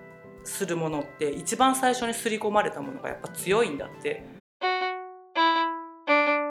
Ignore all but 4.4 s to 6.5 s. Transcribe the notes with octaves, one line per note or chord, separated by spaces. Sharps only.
F#4
E4
D4